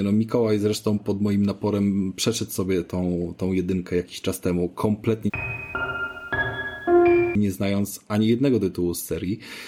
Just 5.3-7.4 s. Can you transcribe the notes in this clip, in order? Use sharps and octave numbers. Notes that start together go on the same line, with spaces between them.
D#7
F6
G#6
F4
D7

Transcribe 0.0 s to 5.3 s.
No Mikołaj zresztą pod moim naporem przeszedł sobie tą, tą jedynkę jakiś czas temu, kompletnie